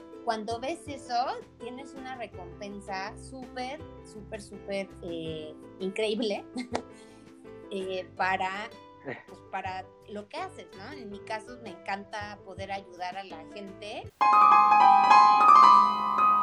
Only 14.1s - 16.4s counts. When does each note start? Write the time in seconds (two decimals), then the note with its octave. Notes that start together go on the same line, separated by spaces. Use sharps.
14.21 G#5 C6
14.33 D#6
14.41 D6
14.51 G#5 C6
14.71 G#5
14.80 G5 B5
15.04 B5
15.10 G#5 C6
15.41 D#6
15.48 D6
15.55 C6
15.63 B5 D6
16.18 D#6